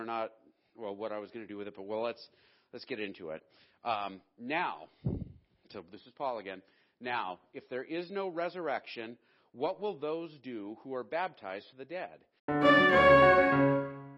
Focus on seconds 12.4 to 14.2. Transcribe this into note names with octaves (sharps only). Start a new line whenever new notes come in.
D3
C#4 D5
F#3
D2 C#5
C#3
F#4
C#4
C#3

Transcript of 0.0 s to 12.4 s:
or not well what I was going to do with it, but well let's let's get into it. Um, now, so this is Paul again. Now, if there is no resurrection, what will those do who are baptized to the dead?